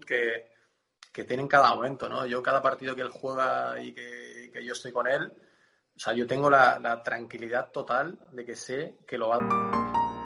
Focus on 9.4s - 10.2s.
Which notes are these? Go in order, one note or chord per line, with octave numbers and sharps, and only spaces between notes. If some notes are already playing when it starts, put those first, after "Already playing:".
Already playing: C2 A#2 G3 A#3 D#6
D6
A#1 C6
A#5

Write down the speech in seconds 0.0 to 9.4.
que, que tiene en cada momento, ¿no? Yo cada partido que él juega y que, que yo estoy con él, o sea, yo tengo la, la tranquilidad total de que sé que lo va a